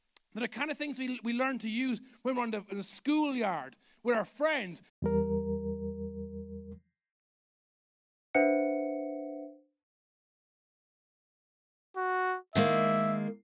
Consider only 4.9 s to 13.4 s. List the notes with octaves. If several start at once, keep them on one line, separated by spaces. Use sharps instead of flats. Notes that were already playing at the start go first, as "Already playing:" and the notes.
E2 G3 A#4
D4 B4 C5 E5 F#5 C#7
F#4
D#3 G#3 A#3 E5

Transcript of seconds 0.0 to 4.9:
They're the kind of things we, we learn to use when we're the, in the schoolyard with our friends.